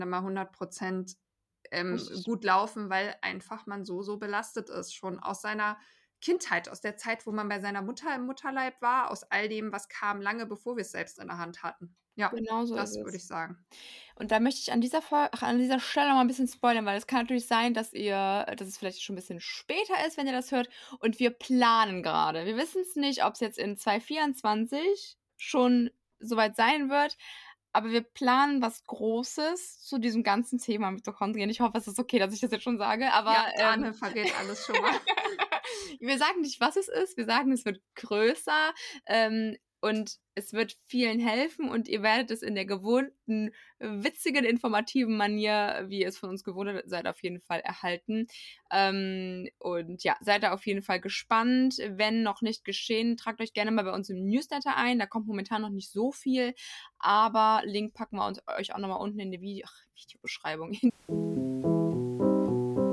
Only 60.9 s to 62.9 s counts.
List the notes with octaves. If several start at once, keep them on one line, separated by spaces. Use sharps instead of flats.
E3 G#3
C3
E3 G#3
B2
G3 C4 D#4
B2
G3 C4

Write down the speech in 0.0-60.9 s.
immer 100 Prozent ähm, gut laufen, weil einfach man so, so belastet ist, schon aus seiner Kindheit, aus der Zeit, wo man bei seiner Mutter im Mutterleib war, aus all dem, was kam, lange bevor wir es selbst in der Hand hatten. Ja, genau so das würde ich sagen. Und da möchte ich an dieser, ach, an dieser Stelle noch mal ein bisschen spoilern, weil es kann natürlich sein, dass ihr, dass es vielleicht schon ein bisschen später ist, wenn ihr das hört. Und wir planen gerade. Wir wissen es nicht, ob es jetzt in 2024 schon soweit sein wird. Aber wir planen was Großes zu diesem ganzen Thema Mitochondrien. Ich hoffe, es ist okay, dass ich das jetzt schon sage. Aber ja, Anne ähm, verrät alles schon mal. wir sagen nicht, was es ist. Wir sagen, es wird größer. Ähm, und es wird vielen helfen und ihr werdet es in der gewohnten, witzigen, informativen Manier, wie ihr es von uns gewohnt seid, auf jeden Fall erhalten. Ähm, und ja, seid da auf jeden Fall gespannt. Wenn noch nicht geschehen, tragt euch gerne mal bei uns im Newsletter ein. Da kommt momentan noch nicht so viel, aber Link packen wir uns, euch auch nochmal unten in die Video, ach, Videobeschreibung, in